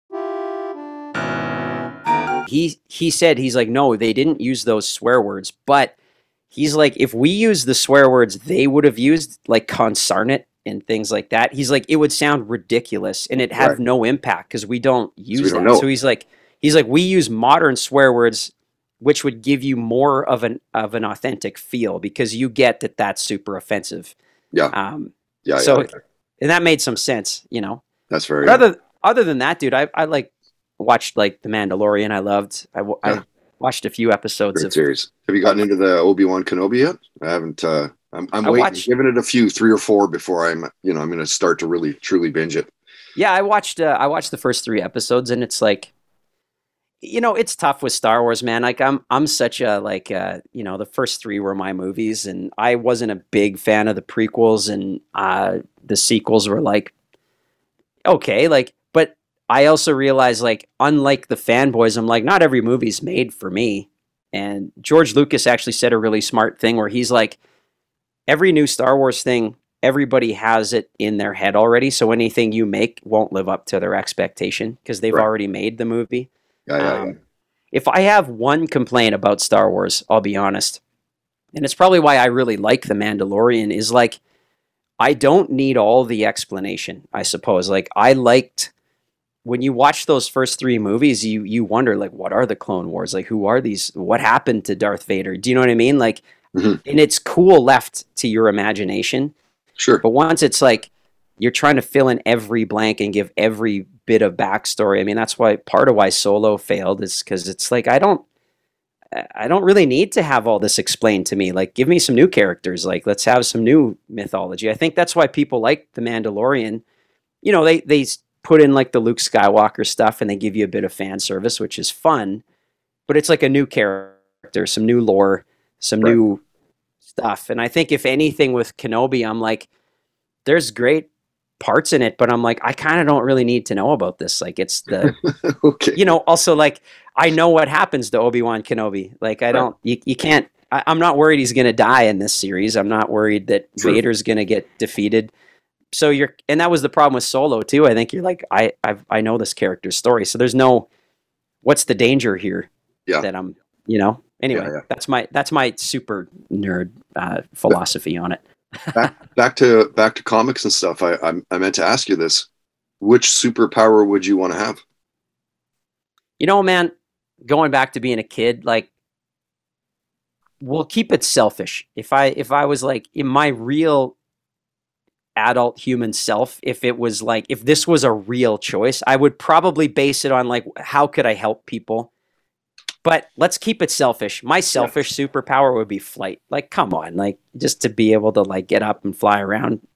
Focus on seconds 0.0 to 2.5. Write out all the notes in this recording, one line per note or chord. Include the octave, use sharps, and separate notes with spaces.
E4 F4 G4
D4
G#1 B2 C#4 E4 F6 F#6
D#2 D3 B3 E4 A#5 D7
D3 B3 F#4 G5 F6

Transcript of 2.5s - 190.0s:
he he said he's like no they didn't use those swear words but he's like if we use the swear words they would have used like consarnate and things like that he's like it would sound ridiculous and it have Right. no impact because we don't use don't that know. so he's like he's like we use modern swear words which would give you more of an of an authentic feel because you get that that's super offensive Yeah. um yeah, so yeah, and that made some sense you know that's very. other other than that, dude, I I like watched like The Mandalorian. I loved. I, Yeah. I watched a few episodes Great of. series. Have you gotten into the Obi Wan Kenobi yet? I haven't. uh I'm, I'm I waiting, watched- giving it a few, three or four before I'm, you know, I'm going to start to really, truly binge it. Yeah, I watched. Uh, I watched the first three episodes, and it's like, you know, it's tough with Star Wars, man. Like I'm I'm such a like uh, you know the first three were my movies, and I wasn't a big fan of the prequels, and uh, the sequels were like okay, like but I also realized like unlike the fanboys, I'm like not every movie's made for me. And George Lucas actually said a really smart thing where he's like every new Star Wars thing everybody has it in their head already so anything you make won't live up to their expectation because they've Right. already made the movie. Yeah, yeah, Um, yeah. If I have one complaint about Star Wars, I'll be honest, and it's probably why I really like The Mandalorian, is like I don't need all the explanation, I suppose. Like I liked when you watch those first three movies, you you wonder like what are the Clone Wars? Like who are these? What happened to Darth Vader? Do you know what I mean? Like Mhm. and it's cool left to your imagination. Sure. But once it's like you're trying to fill in every blank and give every bit of backstory. I mean, that's why part of why Solo failed is because it's like I don't, I- don't really need to have all this explained to me. Like, give me some new characters. Like, let's have some new mythology. I think that's why people like the Mandalorian. You know, they they put in like the Luke Skywalker stuff and they give you a bit of fan service, which is fun. But it's like a new character, some new lore, some Right. new stuff. And I think if anything with Kenobi, I'm like, there's great parts in it, but I'm like, I kind of don't really need to know about this. Like, it's the, okay. you know, also like, I know what happens to Obi Wan Kenobi. Like, I Right. don't, you, you can't, I, I'm not worried he's going to die in this series. I'm not worried that True. Vader's going to get defeated. So you're, and that was the problem with Solo too. I think you're like, I, I've, I know this character's story. So there's no, what's the danger here? Yeah. That I'm, you know, anyway, yeah. that's my, that's my super nerd uh, philosophy on it. Back, back to back to comics and stuff. I, I I meant to ask you this: which superpower would you want to have? you know, man, going back to being a kid, like we'll keep it selfish. If I if I was like in my real adult human self, if it was like if this was a real choice, I would probably base it on like how could I help people? But let's keep it selfish. My selfish superpower would be flight. Like, come on, like just to be able to like get up and fly around.